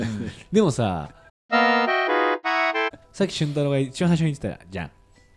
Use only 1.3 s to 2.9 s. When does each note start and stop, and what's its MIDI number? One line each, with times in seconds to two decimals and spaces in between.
1.52 1.85 58
1.52 1.85 59
1.52 1.85 70
1.52 1.85 75
1.52 1.85 77
1.52 1.85 88
1.87 2.07 66
1.87 2.07 75
1.87 2.07 76
1.87 2.07 79
2.08 2.34 63
2.08 2.34 65
2.08 2.34 66
2.08 2.34 68
2.08 2.34 71
2.45 2.70 64
2.45 2.70 76
2.45 2.70 78
2.45 2.70 82
2.45 2.70 85
2.45 2.70 87
2.74 2.88 64
2.74 2.88 69
2.74 2.88 79
2.74 2.88 81
2.74 2.88 84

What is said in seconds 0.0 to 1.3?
でもさ